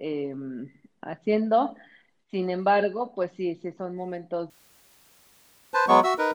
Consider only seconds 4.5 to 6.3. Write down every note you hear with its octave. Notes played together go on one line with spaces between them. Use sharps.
B4 C5 A5
F#3 G#3 B3 C#6
F#4 E5 E6
D#4 A#4 B4